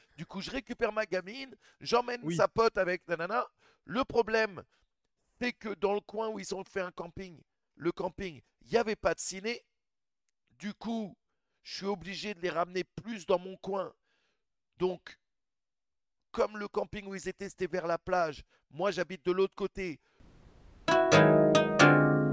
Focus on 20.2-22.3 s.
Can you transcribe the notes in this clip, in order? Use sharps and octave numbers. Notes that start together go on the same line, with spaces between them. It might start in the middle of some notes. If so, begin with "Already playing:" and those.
E4 F#4
D#3 F#3 G#3 D#4 E4
D#4
D3 G#3 C4 F4 F#4 D5